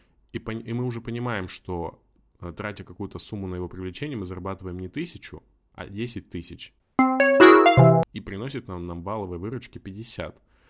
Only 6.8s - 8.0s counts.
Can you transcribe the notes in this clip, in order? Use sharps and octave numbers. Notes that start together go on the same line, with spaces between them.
C4
C#5
E4 F#4 G#4 A#4 C#6 E6
F5
C3 E3